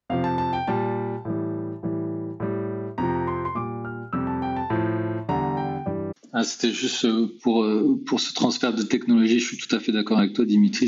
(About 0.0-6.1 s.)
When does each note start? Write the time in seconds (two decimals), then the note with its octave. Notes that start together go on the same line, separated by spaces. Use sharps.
0.09 F2 C3 F3 F5
0.24 A5
0.38 A5
0.53 G5
0.67 A#2 G3 A5
1.25 A2 E3 G3
1.83 A2 E3 G3
2.40 A2 G3
2.98 F2 C3 F3 A#5
3.27 C6
3.45 C6
3.55 A#2 G3 D6
3.85 F6
4.13 F2 C3 G3 E6
4.27 A5
4.42 G5
4.56 A5
4.70 A2 F3
5.29 E2 D3 G3 A#5
5.57 G5
5.86 G2 E3 G3 D5